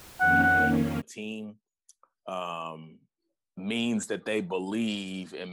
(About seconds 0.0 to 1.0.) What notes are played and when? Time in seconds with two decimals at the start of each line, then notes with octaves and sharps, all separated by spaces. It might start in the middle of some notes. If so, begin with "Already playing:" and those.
0.20 F2 D#3 A#3 C#4 F#5
0.43 F#5